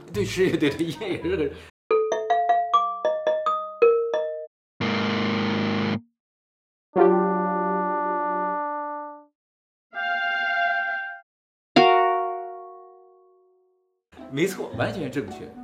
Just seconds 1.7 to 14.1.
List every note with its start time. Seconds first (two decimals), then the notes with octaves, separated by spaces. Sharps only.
1.91 A4
2.12 E5
2.30 F5
2.49 F5
2.74 D6
3.05 D#5
3.27 D#5
3.46 D#6
3.82 A#4
4.14 D#5
4.81 G#2 A#3
6.96 F#3 D4 F4 G4
9.96 F5 G5
11.76 F#4 A#4 F5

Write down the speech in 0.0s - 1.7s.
对，是，对对，医院也是个，